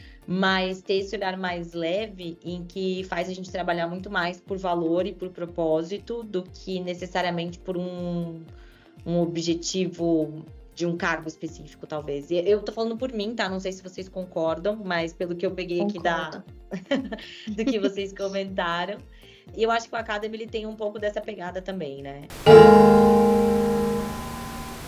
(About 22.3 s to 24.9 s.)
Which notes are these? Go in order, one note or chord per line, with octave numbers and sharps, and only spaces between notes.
D#2 D#3 G#3 F4 A4 D#5 G#5